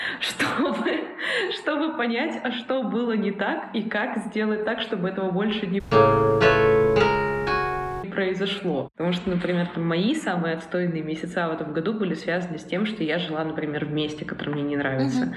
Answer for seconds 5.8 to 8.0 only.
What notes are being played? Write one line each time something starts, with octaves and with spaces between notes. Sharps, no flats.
A2 C#3 A#3
A3 F4 B4 C#5 E5
G#3 A#4
F#4 G#5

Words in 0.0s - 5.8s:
чтобы, чтобы понять, а что было не так и как сделать так, чтобы этого больше не